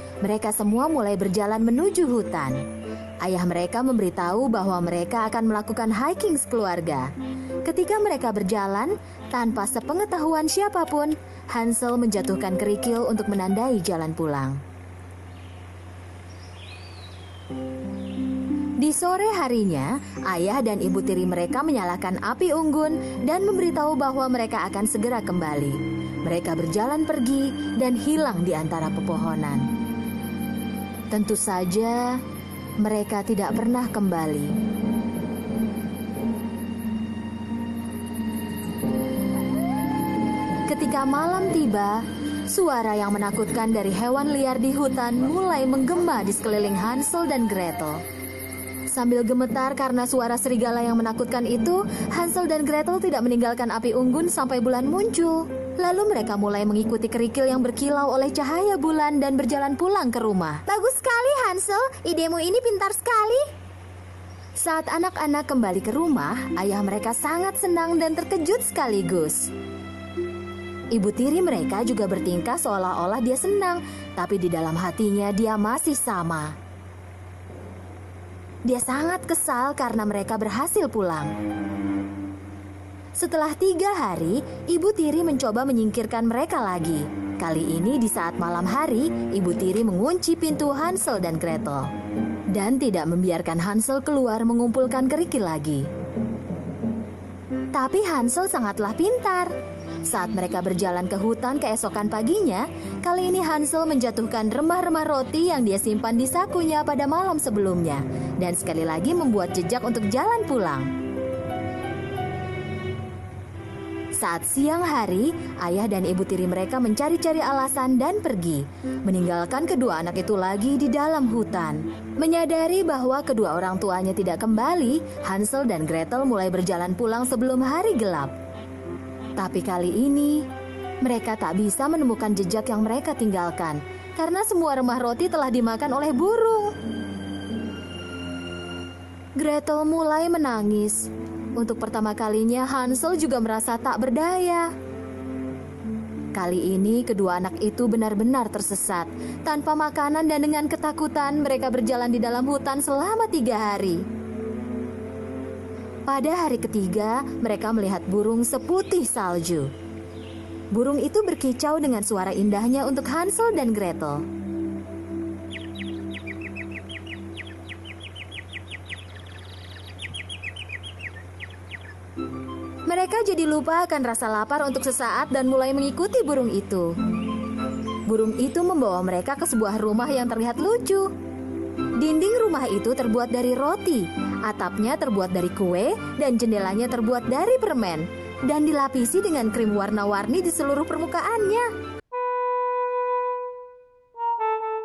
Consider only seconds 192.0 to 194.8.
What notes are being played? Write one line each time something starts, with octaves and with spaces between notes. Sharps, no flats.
B4
A#4
A4
A4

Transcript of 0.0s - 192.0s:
mereka semua mulai berjalan menuju hutan. Ayah mereka memberitahu bahwa mereka akan melakukan hiking sekeluarga. Ketika mereka berjalan, tanpa sepengetahuan siapa pun, Hansel menjatuhkan kerikil untuk menandai jalan pulang. Di sore harinya, ayah dan ibu tiri mereka menyalakan api unggun dan memberitahu bahwa mereka akan segera kembali. Mereka berjalan pergi dan hilang di antara pepohonan. Tentu saja, mereka tidak pernah kembali. Ketika malam tiba, suara yang menakutkan dari hewan liar di hutan mulai menggema di sekeliling Hansel dan Gretel. Sambil gemetar karena suara serigala yang menakutkan itu, Hansel dan Gretel tidak meninggalkan api unggun sampai bulan muncul. Lalu mereka mulai mengikuti kerikil yang berkilau oleh cahaya bulan dan berjalan pulang ke rumah. Bagus sekali Hansel, idemu ini pintar sekali. Saat anak-anak kembali ke rumah, ayah mereka sangat senang dan terkejut sekaligus. Ibu tiri mereka juga bertingkah seolah-olah dia senang, tapi di dalam hatinya dia masih sama. Dia sangat kesal karena mereka berhasil pulang. Setelah tiga hari, ibu tiri mencoba menyingkirkan mereka lagi. Kali ini di saat malam hari, ibu tiri mengunci pintu Hansel dan Gretel. Dan tidak membiarkan Hansel keluar mengumpulkan kerikil lagi. Tapi Hansel sangatlah pintar. Saat mereka berjalan ke hutan keesokan paginya, kali ini Hansel menjatuhkan remah-remah roti yang dia simpan di sakunya pada malam sebelumnya. Dan sekali lagi membuat jejak untuk jalan pulang. Saat siang hari, ayah dan ibu tiri mereka mencari-cari alasan dan pergi, meninggalkan kedua anak itu lagi di dalam hutan. Menyadari bahwa kedua orang tuanya tidak kembali, Hansel dan Gretel mulai berjalan pulang sebelum hari gelap. Tapi kali ini, mereka tak bisa menemukan jejak yang mereka tinggalkan karena semua remah roti telah dimakan oleh burung. Gretel mulai menangis untuk pertama kalinya Hansel juga merasa tak berdaya. Kali ini kedua anak itu benar-benar tersesat. Tanpa makanan dan dengan ketakutan mereka berjalan di dalam hutan selama tiga hari. Pada hari ketiga, mereka melihat burung seputih salju. Burung itu berkicau dengan suara indahnya untuk Hansel dan Gretel. Jadi lupa akan rasa lapar untuk sesaat dan mulai mengikuti burung itu. Burung itu membawa mereka ke sebuah rumah yang terlihat lucu. Dinding rumah itu terbuat dari roti, atapnya terbuat dari kue, dan jendelanya terbuat dari permen. dan dilapisi dengan krim warna-warni di seluruh permukaannya.